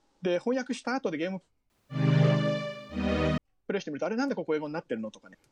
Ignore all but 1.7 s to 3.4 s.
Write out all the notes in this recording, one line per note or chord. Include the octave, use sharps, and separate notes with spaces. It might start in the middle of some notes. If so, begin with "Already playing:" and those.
C3 D#3 G#3 D5
D#2 D#3 G3 B3 D#5